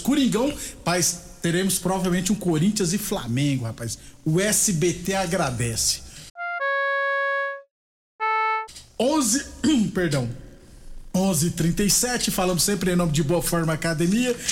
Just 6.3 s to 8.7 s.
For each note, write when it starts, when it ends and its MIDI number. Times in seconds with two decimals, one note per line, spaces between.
6.38 6.59 77
6.60 7.58 73
8.21 8.61 69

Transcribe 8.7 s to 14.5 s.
11, perdão. 11:37 falamos sempre em nome de Boa Forma Academia.